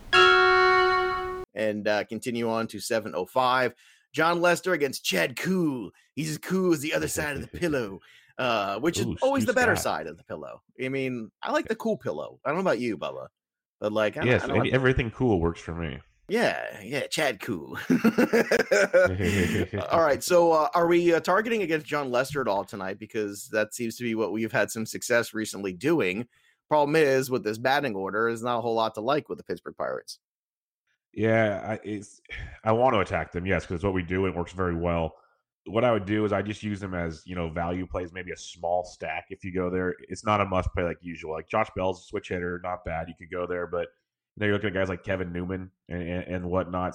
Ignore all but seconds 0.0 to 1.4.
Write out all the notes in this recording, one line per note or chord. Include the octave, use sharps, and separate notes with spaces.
F#4 E6 F6 G#6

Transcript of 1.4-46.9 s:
and uh, continue on to 7:05. Jon Lester against Chad Kuhl. He's as cool as the other side of the pillow, uh, which Ooh, is always the better side of the pillow. I mean, I like the cool pillow. I don't know about you, Bubba, but like, I yes, I like everything cool works for me. Yeah, yeah, Chad Kuhl. all right, so uh, are we uh, targeting against Jon Lester at all tonight? Because that seems to be what we've had some success recently doing. Problem is, with this batting order, is not a whole lot to like with the Pittsburgh Pirates. Yeah, I, it's I want to attack them, yes, because it's what we do. It works very well. What I would do is I just use them as you know value plays, maybe a small stack if you go there. It's not a must play like usual. Like Josh Bell's switch hitter, not bad. You could go there, but now you're looking at guys like Kevin Newman and, and, and whatnot.